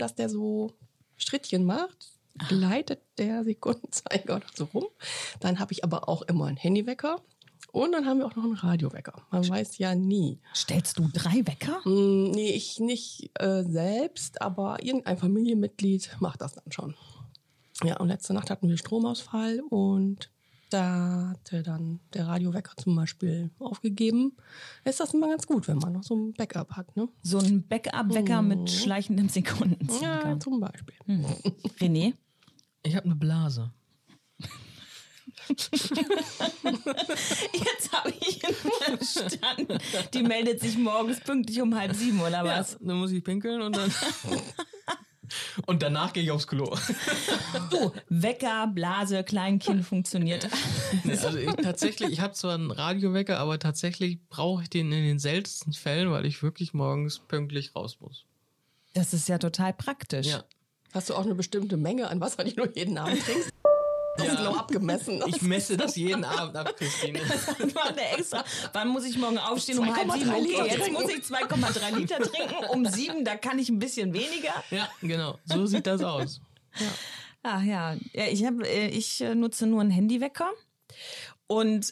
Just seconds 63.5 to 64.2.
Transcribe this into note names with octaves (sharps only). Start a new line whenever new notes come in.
D5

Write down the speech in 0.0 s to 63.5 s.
dass der so Strittchen macht, gleitet der Sekundenzeiger so rum. Dann habe ich aber auch immer einen Handywecker. Und dann haben wir auch noch einen Radiowecker. Man weiß ja nie. Stellst du drei Wecker? Hm, nee, ich nicht äh, selbst, aber irgendein Familienmitglied macht das dann schon. Ja, und letzte Nacht hatten wir Stromausfall und da hatte dann der Radiowecker zum Beispiel aufgegeben. Ist das immer ganz gut, wenn man noch so ein Backup hat, ne? So ein Backup-Wecker mit schleichenden Sekunden. Ja, zum Beispiel. Hm. René? Ich habe eine Blase. Jetzt habe ich ihn verstanden. Die meldet sich morgens pünktlich um halb sieben oder was? Ja, dann muss ich pinkeln und dann. und danach gehe ich aufs Klo. Du, Wecker, Blase, Kleinkind funktioniert. Also ich, tatsächlich, ich habe zwar einen Radiowecker, aber tatsächlich brauche ich den in den seltensten Fällen, weil ich wirklich morgens pünktlich raus muss. Das ist ja total praktisch. Ja. Hast du auch eine bestimmte Menge an Wasser, die du jeden Abend trinkst?